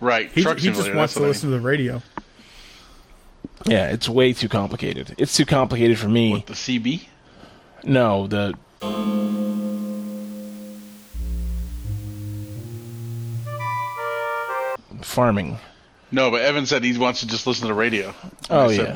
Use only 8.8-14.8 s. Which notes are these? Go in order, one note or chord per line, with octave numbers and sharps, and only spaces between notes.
G#2 F3 A3 C4
A#1
G#2
A#2
D5
B5 D6
A#4 D5
G4 C5